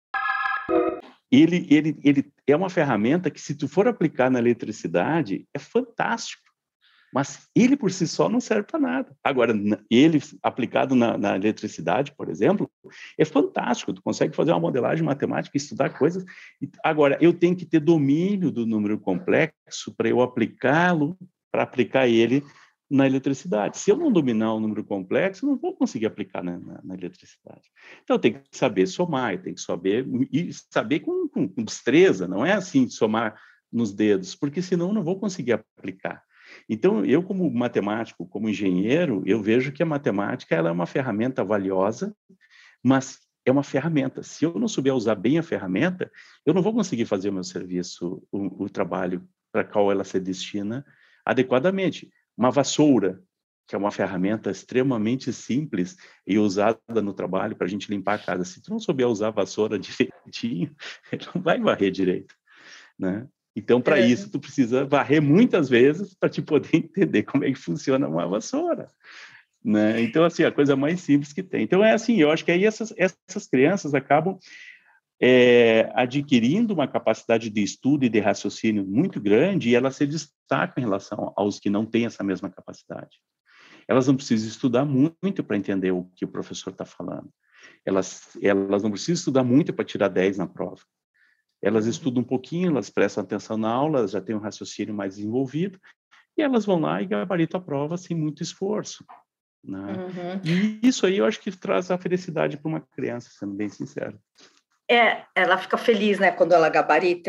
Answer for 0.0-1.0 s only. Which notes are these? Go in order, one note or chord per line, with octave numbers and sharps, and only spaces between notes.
G5 C6 D#6 E6 G#6
E4 F#4 B4 D#5 F5 D#6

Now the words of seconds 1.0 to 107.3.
ele, ele, ele é uma ferramenta que, se tu for aplicar na eletricidade, é fantástico. Mas ele por si só não serve para nada. Agora, ele aplicado na, na, eletricidade, por exemplo, é fantástico. Tu consegue fazer uma modelagem matemática, estudar coisas. Agora, eu tenho que ter domínio do número complexo para eu aplicá-lo, para aplicar ele na eletricidade. Se eu não dominar o número complexo, eu não vou conseguir aplicar na, na, na eletricidade. Então, tenho que saber somar, tenho que saber, e saber com, com, com destreza, não é assim, somar nos dedos, porque senão eu não vou conseguir aplicar. Então, eu como matemático, como engenheiro, eu vejo que a matemática ela é uma ferramenta valiosa, mas é uma ferramenta. Se eu não souber usar bem a ferramenta, eu não vou conseguir fazer o meu serviço, o, o trabalho para qual ela se destina adequadamente. Uma vassoura, que é uma ferramenta extremamente simples e usada no trabalho para a gente limpar a casa. Se tu não souber usar a vassoura direitinho, não vai varrer direito, né? Então, para é. isso, tu precisa varrer muitas vezes para te poder entender como é que funciona uma vassoura. Né? Então, assim, a coisa mais simples que tem. Então, é assim, eu acho que aí essas, essas crianças acabam é, adquirindo uma capacidade de estudo e de raciocínio muito grande e elas se destacam em relação aos que não têm essa mesma capacidade. Elas não precisam estudar muito para entender o que o professor está falando. Elas, elas não precisam estudar muito para tirar 10 na prova. Elas uhum. estudam um pouquinho, elas prestam atenção na aula, elas já têm um raciocínio mais desenvolvido, e elas vão lá e gabaritam a prova sem muito esforço. Né? Uhum. E isso aí eu acho que traz a felicidade para uma criança, sendo bem sincero. É, ela fica feliz, né, quando ela gabarita.